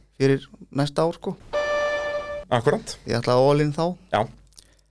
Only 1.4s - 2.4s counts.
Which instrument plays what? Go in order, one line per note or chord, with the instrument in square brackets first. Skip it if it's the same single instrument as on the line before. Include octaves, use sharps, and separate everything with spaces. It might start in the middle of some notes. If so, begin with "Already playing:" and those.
[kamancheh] D5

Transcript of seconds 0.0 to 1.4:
fyrir næsta ár sko.